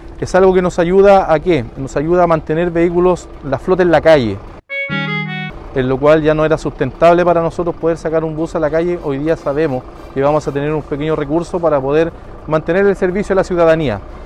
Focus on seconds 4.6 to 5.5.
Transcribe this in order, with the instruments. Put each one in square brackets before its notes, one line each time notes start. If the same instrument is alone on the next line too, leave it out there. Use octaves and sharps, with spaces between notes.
[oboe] C#5
[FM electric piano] D#3 G3 [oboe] C#4
[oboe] G#4
F#4